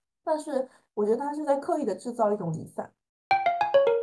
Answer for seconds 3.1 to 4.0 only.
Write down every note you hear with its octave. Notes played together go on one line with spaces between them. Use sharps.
G5
F5
G#5
C#5
A#4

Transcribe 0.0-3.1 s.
但是我觉得他是在刻意的制造一种离散。